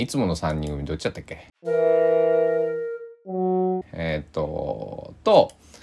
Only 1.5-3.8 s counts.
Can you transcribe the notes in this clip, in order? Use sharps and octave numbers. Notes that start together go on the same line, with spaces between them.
E3 A#4
F#3